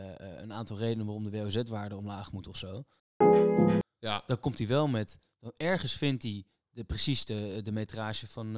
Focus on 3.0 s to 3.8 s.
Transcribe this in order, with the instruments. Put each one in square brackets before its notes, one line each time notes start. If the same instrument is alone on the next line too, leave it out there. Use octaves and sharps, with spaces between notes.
[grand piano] F3 G#3 B3 D4 [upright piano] G#4
[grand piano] A2 F3 G#3 B3